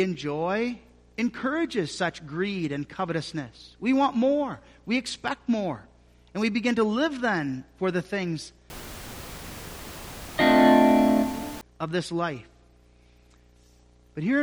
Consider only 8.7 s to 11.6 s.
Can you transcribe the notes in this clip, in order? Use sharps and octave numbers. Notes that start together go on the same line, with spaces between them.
A3 C4 D4 F4 D#5